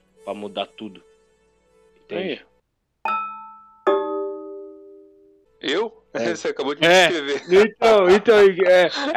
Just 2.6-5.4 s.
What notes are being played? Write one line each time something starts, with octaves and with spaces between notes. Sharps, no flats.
A5 E6
D#4 G4 D5 D#6